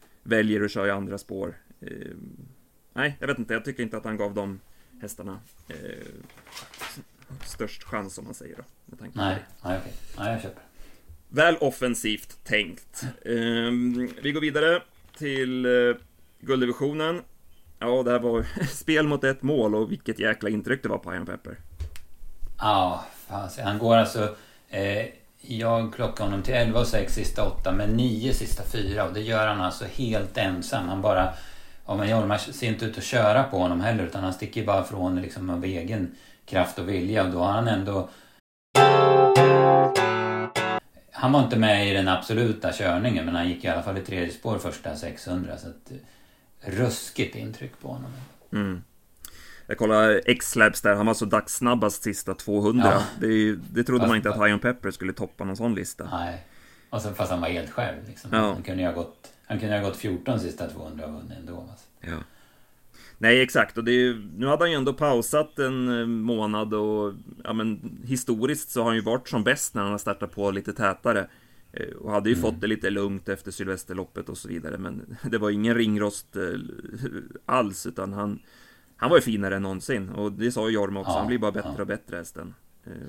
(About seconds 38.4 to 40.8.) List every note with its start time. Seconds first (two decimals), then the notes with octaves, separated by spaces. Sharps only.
38.75 C#3 F3 G#3 C4 G4 A4
39.36 C#3 F3 G#3 C4
39.96 A2 F#3 A3
40.56 A2 F#3 A3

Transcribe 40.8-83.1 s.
Han var inte med i den absoluta körningen men han gick i alla fall i tredje spår första 600 så att... Eh, Ruskigt intryck på honom. Mm. Jag kollade X-Labs där, han var så dagssnabbast sista 200. Ja. Det, det trodde fast, man inte att High on Pepper skulle toppa någon sån lista. Nej. Och så, fast han var helt själv liksom. Ja. Han kunde ju ha gått, han kunde ha gått 14 sista 200 och vunnit ändå. Alltså. Ja. Nej, exakt. Och är, nu hade han ju ändå pausat en eh, månad och ja, men, historiskt så har han ju varit som bäst när han har startat på lite tätare. Eh, och hade ju mm. fått det lite lugnt efter Sylvesterloppet och så vidare. Men det var ingen ringrost eh, alls, utan han, han var ju finare än någonsin. Och det sa ju Jorma också, ja, han blir bara bättre ja. och bättre hästen.